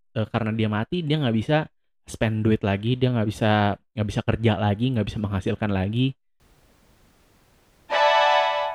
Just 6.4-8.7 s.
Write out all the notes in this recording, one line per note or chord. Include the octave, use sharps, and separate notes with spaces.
D5 E5 F#5 G#5 A5 B5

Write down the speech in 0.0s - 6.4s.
uh, karena dia mati dia nggak bisa spend duit lagi dia nggak bisa nggak bisa kerja lagi nggak bisa menghasilkan lagi